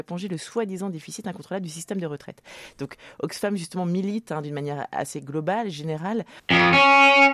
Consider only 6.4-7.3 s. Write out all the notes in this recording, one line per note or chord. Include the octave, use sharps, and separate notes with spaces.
F2
C#4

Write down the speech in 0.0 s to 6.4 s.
éponger le soi-disant déficit incontrôlable du système de retraite. Donc Oxfam justement milite hein, d'une manière assez globale, générale,